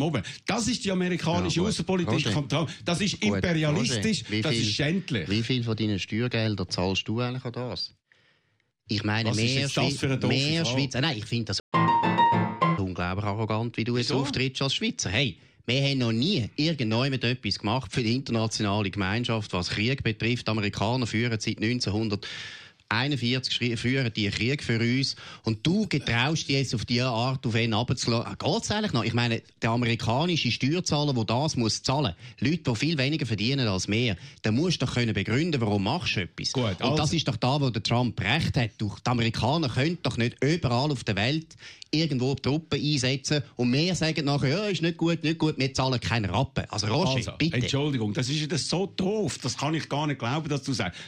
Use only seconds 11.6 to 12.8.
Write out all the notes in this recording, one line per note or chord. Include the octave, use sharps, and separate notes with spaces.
A2 E3 A#3 C6
A#5
A2 F3 A3 A5
A#5
A2 F3 A3
E3 C6